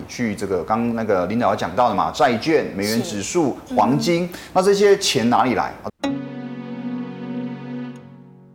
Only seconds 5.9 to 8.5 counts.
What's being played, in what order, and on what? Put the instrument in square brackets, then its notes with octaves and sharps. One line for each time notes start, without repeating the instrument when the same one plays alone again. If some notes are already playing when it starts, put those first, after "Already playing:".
[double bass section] C#3 F#3 A#3 [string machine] B3 [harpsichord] C#4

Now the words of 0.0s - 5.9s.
去这个刚那个领导要讲到的嘛，债券、美元指数、黄金。那这些钱哪里来啊？